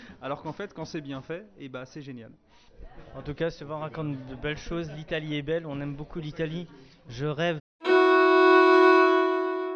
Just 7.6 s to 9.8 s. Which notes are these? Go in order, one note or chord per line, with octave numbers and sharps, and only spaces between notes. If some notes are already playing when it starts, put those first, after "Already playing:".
E4 F#4